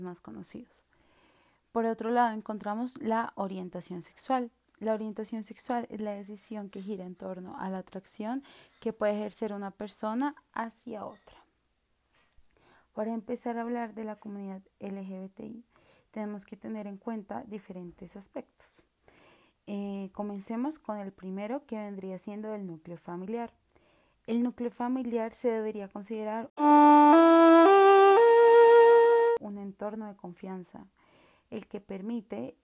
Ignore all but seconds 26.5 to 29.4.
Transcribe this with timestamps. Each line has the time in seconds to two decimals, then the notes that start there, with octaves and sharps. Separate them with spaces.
26.61 D4
27.13 E4
27.65 G4
28.16 A#4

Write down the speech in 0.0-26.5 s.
más conocidos. Por otro lado, encontramos la orientación sexual. La orientación sexual es la decisión que gira en torno a la atracción que puede ejercer una persona hacia otra. Para empezar a hablar de la comunidad LGBTI, tenemos que tener en cuenta diferentes aspectos. Eh, comencemos con el primero que vendría siendo el núcleo familiar. El núcleo familiar se debería considerar